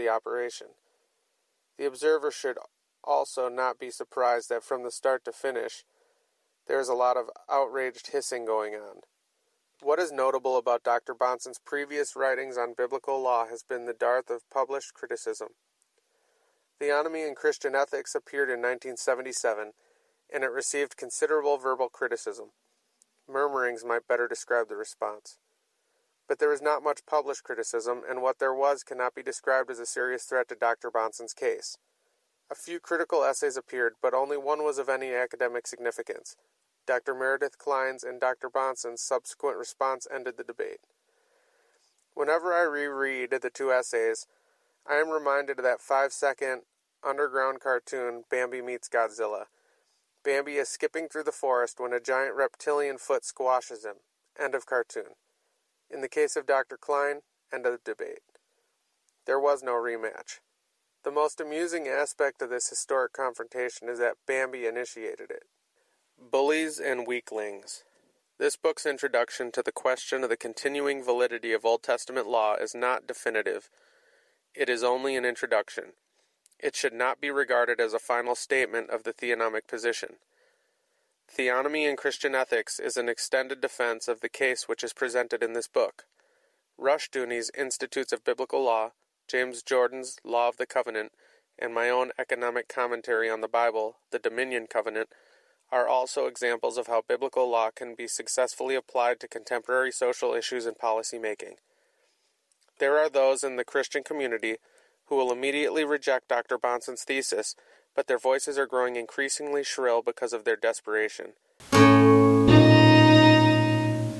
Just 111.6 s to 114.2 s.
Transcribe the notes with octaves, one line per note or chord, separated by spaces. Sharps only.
A2 C#4
A#2 D#4